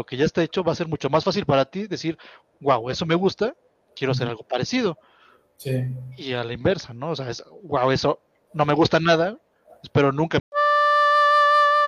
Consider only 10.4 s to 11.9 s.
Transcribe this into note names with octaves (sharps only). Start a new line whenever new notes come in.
D5